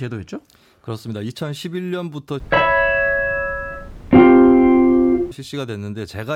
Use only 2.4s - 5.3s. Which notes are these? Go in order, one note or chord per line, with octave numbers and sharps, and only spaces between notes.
C#5 E5 B5
C4 F4 G4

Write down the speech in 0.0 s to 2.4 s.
제도였죠? 그렇습니다. 2011년부터